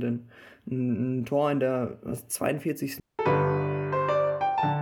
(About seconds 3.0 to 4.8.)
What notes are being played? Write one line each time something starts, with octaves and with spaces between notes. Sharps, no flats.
A4
G1 G2 D3 B4
C5
D5
G5
A5
D3